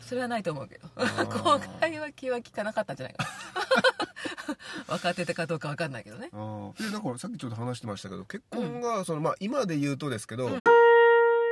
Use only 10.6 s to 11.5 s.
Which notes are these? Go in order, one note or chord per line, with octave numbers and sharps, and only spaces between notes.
A#4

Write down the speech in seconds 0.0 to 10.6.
それはないと思うけど。ー。後輩は気は利かなかったんじゃないか。な分かってたかどうか分かんないけどね。でなんかさっきちょっと話してましたけど結婚がその、まあ、今で言うとですけど、うん。